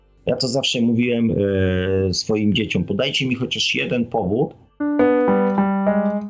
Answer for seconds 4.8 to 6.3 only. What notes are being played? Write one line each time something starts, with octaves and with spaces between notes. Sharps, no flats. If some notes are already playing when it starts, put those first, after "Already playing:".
Already playing: D4
B3
G3
G3
G#3